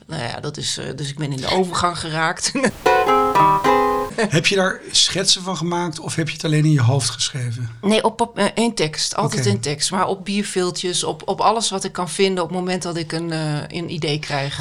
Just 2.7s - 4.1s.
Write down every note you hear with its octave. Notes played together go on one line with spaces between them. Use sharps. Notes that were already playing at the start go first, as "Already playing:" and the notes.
F#4 A4 B4 C5
C4 G#4
D#3 G3
C4 G#4 B4 C5